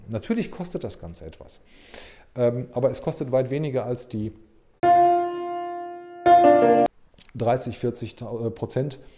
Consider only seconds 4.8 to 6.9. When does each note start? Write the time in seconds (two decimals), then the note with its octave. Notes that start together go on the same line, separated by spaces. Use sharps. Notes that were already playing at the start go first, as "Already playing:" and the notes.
4.83 F4
6.26 F4
6.44 D4
6.62 A#3